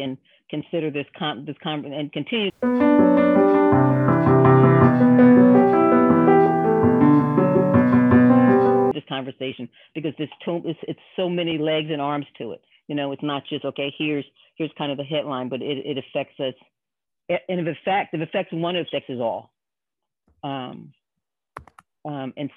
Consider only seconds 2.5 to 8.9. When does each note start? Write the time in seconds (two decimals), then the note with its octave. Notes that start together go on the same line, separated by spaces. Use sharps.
2.62 B3
2.80 D4
2.99 F#3
3.17 D4
3.35 G3
3.54 D4
3.72 C3
3.90 D4
4.08 E3
4.26 C3
4.45 C3
4.63 E3
4.81 B2
5.00 B3
5.19 B3
5.36 F#3
5.55 G4
5.73 E4
5.92 B3
6.10 E3
6.27 G4
6.46 G4
6.64 A3
6.83 B2
7.01 D3
7.19 D3
7.37 F#3
7.55 F#3
7.74 B2
7.93 B2
8.11 B2
8.29 C4
8.47 G3
8.65 B3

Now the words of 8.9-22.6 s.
this conversation because this to- it's, it's so many legs and arms to it. You know, it's not just okay. Here's here's kind of the headline, but it, it affects us. And if it fact, if it affects one, it affects us all. Um, um, in